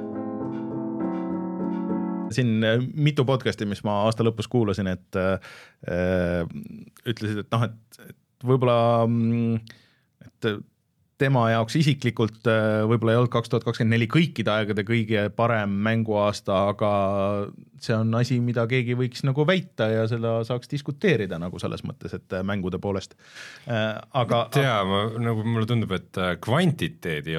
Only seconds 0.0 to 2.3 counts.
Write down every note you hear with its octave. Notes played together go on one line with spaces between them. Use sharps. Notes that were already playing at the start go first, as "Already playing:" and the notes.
Already playing: A2 G#3 C4
A2 G#3 C4
C3 E3 A3
C3 E3 A3
F#3 C4 E4
F#3 C4 E4
F#3 A3 C#4 E4
F#3 A3 C#4 E4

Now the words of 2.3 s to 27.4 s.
siin mitu podcast'i, mis ma aasta lõpus kuulasin, et äh, ütlesid, et noh, et, et võib-olla, mm, et tema jaoks isiklikult äh, võib-olla ei olnud kaks tuhat kakskümmend neli kõikide aegade kõige parem mänguaasta, aga see on asi, mida keegi võiks nagu väita ja seda saaks diskuteerida nagu selles mõttes, et äh, mängude poolest, äh, aga. tea, ma nagu mulle tundub, et kvantiteedi